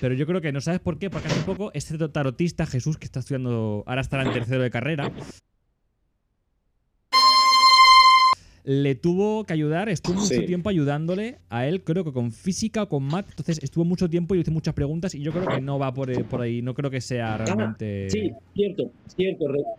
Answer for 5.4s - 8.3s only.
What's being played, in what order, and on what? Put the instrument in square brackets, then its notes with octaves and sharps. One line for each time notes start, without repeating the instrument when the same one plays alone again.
[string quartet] C6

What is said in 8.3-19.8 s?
le tuvo que ayudar, estuvo mucho tiempo ayudándole a él, creo que con física o con math, entonces estuvo mucho tiempo y le hice muchas preguntas y yo creo que no va por, eh, por ahí, no creo que sea realmente... Ah, sí, cierto, cierto.